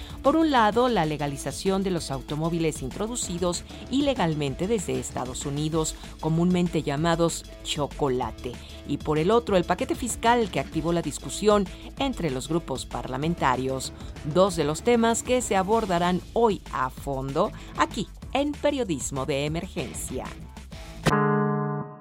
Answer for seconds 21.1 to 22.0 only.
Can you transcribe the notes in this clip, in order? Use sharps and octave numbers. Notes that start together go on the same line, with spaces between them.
D3 G#3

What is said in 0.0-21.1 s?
Por un lado, la legalización de los automóviles introducidos ilegalmente desde Estados Unidos, comúnmente llamados chocolate. Y por el otro, el paquete fiscal que activó la discusión entre los grupos parlamentarios. Dos de los temas que se abordarán hoy a fondo aquí en Periodismo de Emergencia.